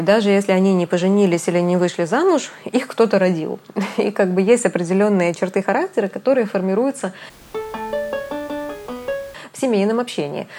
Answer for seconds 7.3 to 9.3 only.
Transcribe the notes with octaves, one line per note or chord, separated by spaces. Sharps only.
A4
A3
D5
C#5
D4
D4
G#4
B3
C#5